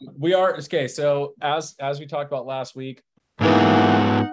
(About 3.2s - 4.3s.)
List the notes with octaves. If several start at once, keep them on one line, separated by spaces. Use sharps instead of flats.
G#2 E3 G#3 A#3 B3 D#4 F#5